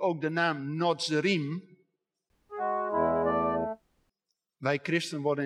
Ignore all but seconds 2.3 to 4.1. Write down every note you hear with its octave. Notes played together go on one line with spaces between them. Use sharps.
G#4
G#3 F#4
E2 E4
A3 D5